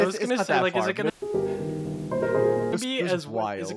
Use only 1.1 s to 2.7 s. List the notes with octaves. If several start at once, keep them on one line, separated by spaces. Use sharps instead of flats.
G#4
G1 G4 A#4
D#3
G1
A#2 C5
A#4
A#2 G#4 C5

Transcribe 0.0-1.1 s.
I was gonna say that like, is it gonna